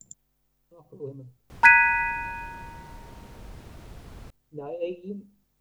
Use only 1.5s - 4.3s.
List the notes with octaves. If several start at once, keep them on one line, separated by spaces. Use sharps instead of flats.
A#5 F#6 G#6 B6 D#7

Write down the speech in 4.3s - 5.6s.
Não, é,